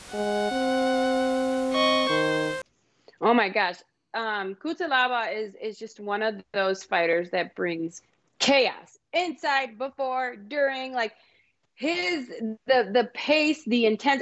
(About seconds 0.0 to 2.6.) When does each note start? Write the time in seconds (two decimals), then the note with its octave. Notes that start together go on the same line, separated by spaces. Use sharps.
0.14 G#3 F#5
0.52 C4
1.74 D#5 C#6
2.10 D#3 C5